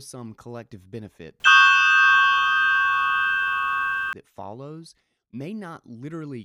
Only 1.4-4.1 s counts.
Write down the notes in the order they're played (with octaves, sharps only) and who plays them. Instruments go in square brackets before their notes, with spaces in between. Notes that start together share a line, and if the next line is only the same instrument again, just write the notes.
[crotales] C#6 D#6 F#6 G6 E7 G7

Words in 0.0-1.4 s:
sum collective benefit